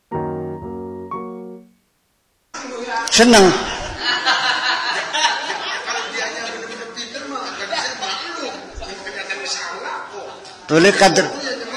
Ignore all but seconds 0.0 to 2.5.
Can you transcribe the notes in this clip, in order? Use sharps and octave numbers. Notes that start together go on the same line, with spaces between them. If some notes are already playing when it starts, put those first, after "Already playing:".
F#2 D#3 F#3 A#3 A#5
F#2 F#3 A#3
F#3 A#3 C#6